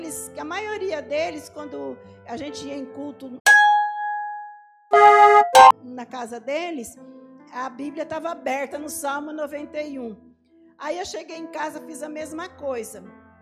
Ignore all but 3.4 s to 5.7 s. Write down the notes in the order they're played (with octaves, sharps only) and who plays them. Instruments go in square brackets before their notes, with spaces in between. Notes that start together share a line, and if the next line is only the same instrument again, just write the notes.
[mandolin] G#5
[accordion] G#4 [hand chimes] F5
[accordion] C5 [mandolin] G5 [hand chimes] A5 A#5 C6